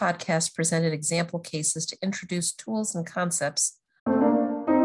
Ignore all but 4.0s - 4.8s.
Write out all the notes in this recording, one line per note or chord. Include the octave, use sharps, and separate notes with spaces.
A3 C4
A#3 D4
C4 D#4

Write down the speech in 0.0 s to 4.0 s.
podcast presented example cases to introduce tools and concepts,